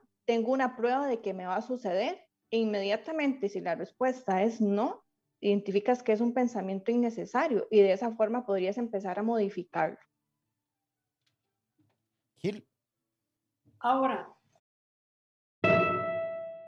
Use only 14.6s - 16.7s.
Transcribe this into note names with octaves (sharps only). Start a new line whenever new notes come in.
E5